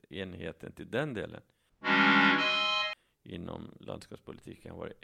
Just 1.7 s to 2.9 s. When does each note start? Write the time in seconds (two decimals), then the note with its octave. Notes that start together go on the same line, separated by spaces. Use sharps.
1.84 E3 G3 G#3 C#4 D4 F#4
2.38 D#5 G#5 C6 E6